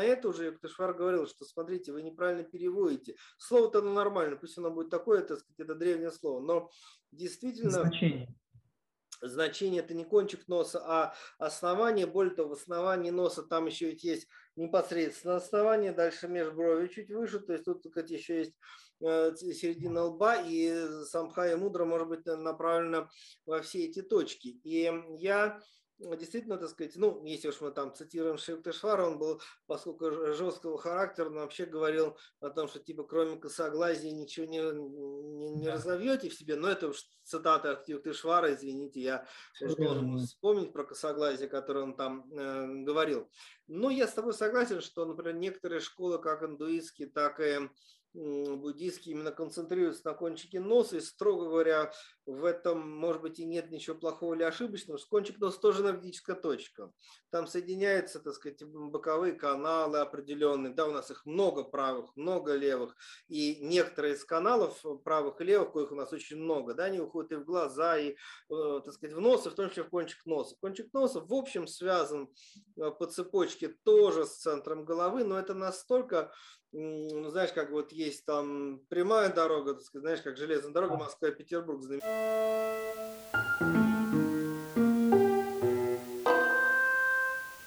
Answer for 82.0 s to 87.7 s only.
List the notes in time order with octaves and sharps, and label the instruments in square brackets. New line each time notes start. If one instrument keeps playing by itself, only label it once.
[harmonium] A3 E5
[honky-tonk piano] F6
E2
A3
D#3
A#3
G4
B2
[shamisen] B3 E4 F4 [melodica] C5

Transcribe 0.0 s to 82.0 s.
это уже Юктышвар говорил, что смотрите, вы неправильно переводите. Слово-то оно нормально, пусть оно будет такое, так сказать, это древнее слово, но действительно... Значение значение это не кончик носа, а основание. Более того, в основании носа там еще ведь есть непосредственно основание, дальше межброви чуть выше, то есть тут кстати, еще есть э, середина лба, и самха и мудра может быть направлена во все эти точки. И я действительно, так сказать, ну, если уж мы там цитируем Шевтешвара, он был, поскольку жесткого характера, он вообще говорил о том, что типа кроме косоглазия ничего не, не, не да. разовьете в себе, но это уж цитата от Юктышвара, извините, я должен вспомнить про косоглазие, которое он там э, говорил. Но я с тобой согласен, что, например, некоторые школы, как индуистские, так и буддийские именно концентрируются на кончике носа, и, строго говоря, в этом, может быть, и нет ничего плохого или ошибочного, что кончик носа тоже энергетическая точка. Там соединяются, так сказать, боковые каналы определенные, да, у нас их много правых, много левых, и некоторые из каналов правых и левых, коих у нас очень много, да, они уходят и в глаза, и, э, так сказать, в нос, и в том числе в кончик носа. Кончик носа, в общем, связан э, по цепочке тоже с центром головы, но это настолько ну, знаешь, как вот есть там прямая дорога, так сказать, знаешь, как железная дорога Москва-Петербург,